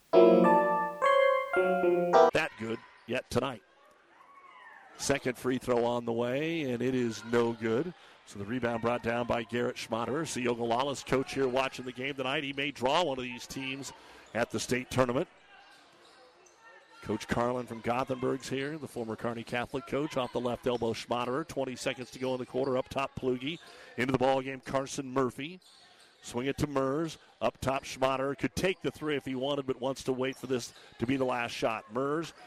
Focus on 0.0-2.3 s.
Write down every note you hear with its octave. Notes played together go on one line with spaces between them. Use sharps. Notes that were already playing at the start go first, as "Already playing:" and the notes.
F3 F#3 A#3 E4
D5 A5
C5 C#5 C6
F#3 F5
F3
B3 E4 G4 A#4